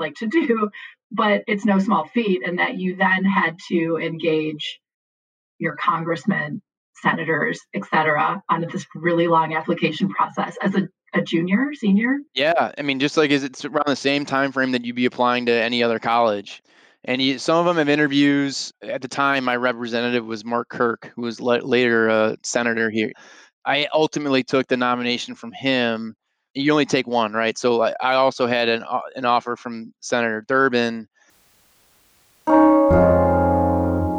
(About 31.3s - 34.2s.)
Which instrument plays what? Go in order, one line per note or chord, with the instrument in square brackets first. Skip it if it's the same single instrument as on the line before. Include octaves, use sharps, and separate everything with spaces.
[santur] C#4 D#4
[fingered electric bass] F2 [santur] G#3 F4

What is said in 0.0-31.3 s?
like to do, but it's no small feat. And that you then had to engage your congressman senators, et cetera, um, on this really long application process as a, a junior, senior? Yeah, I mean, just like is it's around the same time frame that you'd be applying to any other college. And you, some of them have interviews. At the time, my representative was Mark Kirk, who was le- later a senator here. I ultimately took the nomination from him. You only take one, right? So I also had an, uh, an offer from Senator Durbin